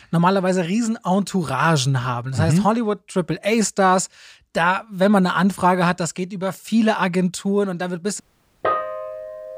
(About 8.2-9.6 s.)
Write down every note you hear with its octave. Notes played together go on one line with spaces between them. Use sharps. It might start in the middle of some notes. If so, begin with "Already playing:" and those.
C5 D#5